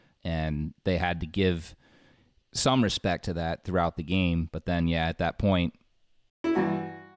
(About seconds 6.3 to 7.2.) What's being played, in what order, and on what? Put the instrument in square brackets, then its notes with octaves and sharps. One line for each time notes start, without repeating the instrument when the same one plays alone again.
[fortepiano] E4
G2 E3 F#4